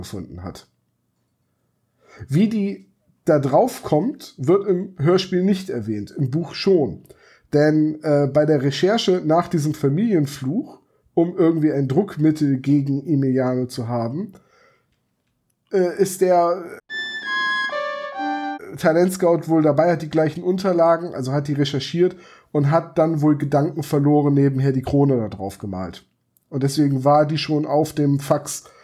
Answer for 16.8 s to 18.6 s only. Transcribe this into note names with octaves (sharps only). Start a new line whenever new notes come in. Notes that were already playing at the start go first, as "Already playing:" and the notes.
A6
C6 G#6
C#5 D5
D4 G5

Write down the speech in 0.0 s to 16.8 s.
gefunden hat. Wie die da drauf kommt, wird im Hörspiel nicht erwähnt, im Buch schon. Denn äh, bei der Recherche nach diesem Familienfluch, um irgendwie ein Druckmittel gegen Emiliano zu haben, äh, ist der